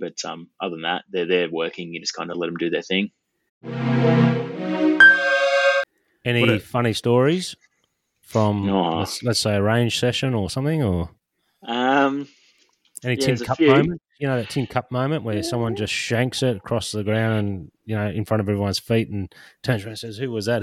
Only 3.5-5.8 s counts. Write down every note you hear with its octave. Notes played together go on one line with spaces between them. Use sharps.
C3 E3 A#3
F#3 D#4
C#5 F5 D#6 G6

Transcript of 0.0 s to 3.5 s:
But um, other than that, they're they're working. You just kind of let them do their thing.